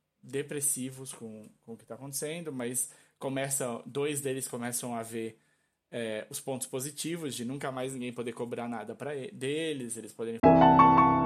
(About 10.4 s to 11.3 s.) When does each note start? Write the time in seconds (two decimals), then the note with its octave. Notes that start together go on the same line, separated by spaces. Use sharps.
10.43 C2 C3 E3 E5 G#5
10.61 F#5 A5
10.79 A5 C#6
10.97 A5 C#6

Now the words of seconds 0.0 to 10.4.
depressivos com, com o que está acontecendo, mas começa, dois deles começam a ver é, os pontos positivos de nunca mais ninguém poder cobrar nada para deles, eles poderem